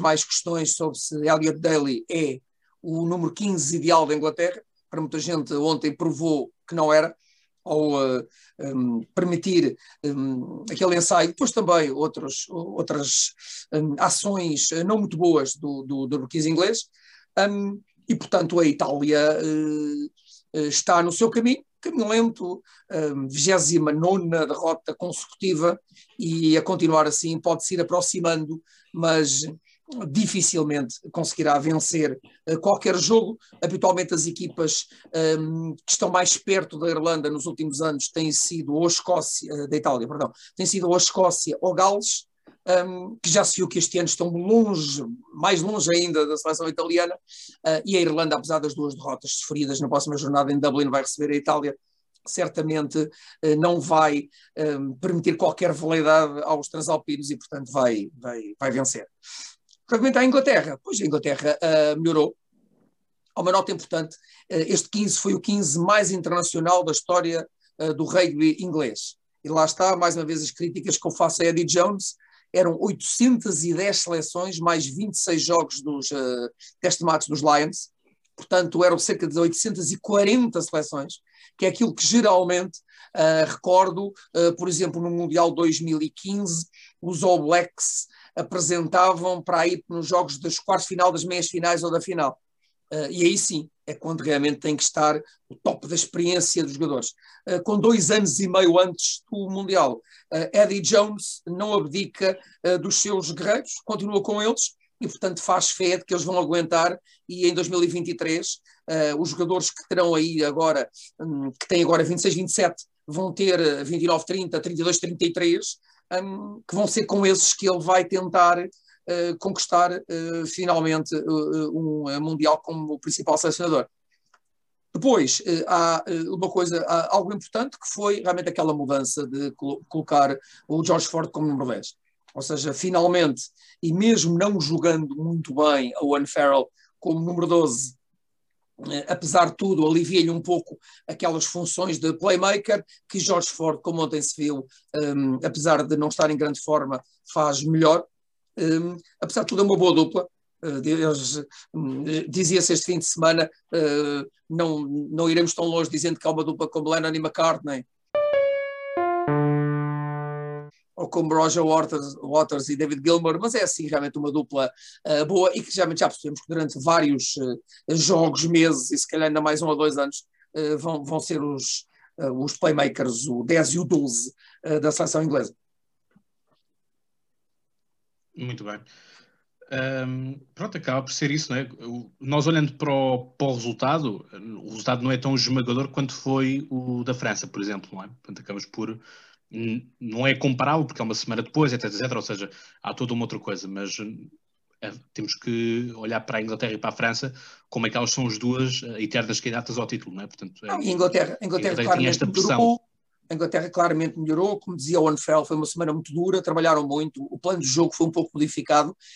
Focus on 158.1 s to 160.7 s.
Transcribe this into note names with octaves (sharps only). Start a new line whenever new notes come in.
D5
C#5
F4
D3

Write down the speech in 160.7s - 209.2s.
ou como Roger Waters, Waters e David Gilmour, mas é assim realmente uma dupla uh, boa e que realmente já percebemos que durante vários jogos, meses e se calhar ainda mais um ou dois anos vão, vão ser os, os playmakers, o 10 e o 12 eh, da seleção inglesa. Muito bem. Um, pronto, acaba por ser isso, não é? Nós olhando para o, para o, resultado, o resultado não é tão esmagador quanto foi o da França, por exemplo, não é? Portanto, acabamos por. Não é comparável, porque é uma semana depois, etc, etc. Ou seja, há toda uma outra coisa, mas é, temos que olhar para a Inglaterra e para a França como é que elas são as duas eh, eternas candidatas ao título, não é? Portanto, é, a Inglaterra, a Inglaterra, claramente esta melhorou, a Inglaterra claramente melhorou, como dizia o Anfel, foi uma semana muito dura, trabalharam muito, o plano de jogo foi um pouco modificado